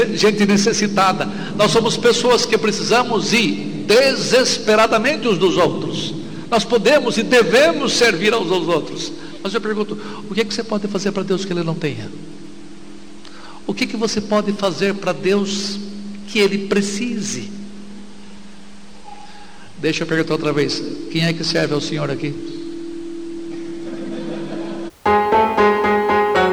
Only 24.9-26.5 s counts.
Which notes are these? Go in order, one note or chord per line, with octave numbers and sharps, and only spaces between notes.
G#3 G#4
A3 A4
G#3 G#4
G#3 G#4
G#3 G#4
F#3 F#4